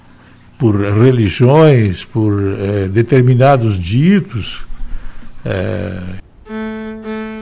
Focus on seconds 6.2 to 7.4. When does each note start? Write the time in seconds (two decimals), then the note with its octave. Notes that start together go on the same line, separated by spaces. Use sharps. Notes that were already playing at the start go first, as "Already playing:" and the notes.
6.47 A3
7.04 A3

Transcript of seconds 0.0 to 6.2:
por religiões, por eh, determinados ditos eh,